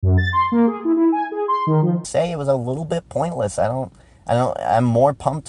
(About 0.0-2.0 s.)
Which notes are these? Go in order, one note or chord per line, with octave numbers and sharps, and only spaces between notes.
F#2
A6
C6
A#3
G#4
E4
E4
G#5
G#4
C6
D#3
F3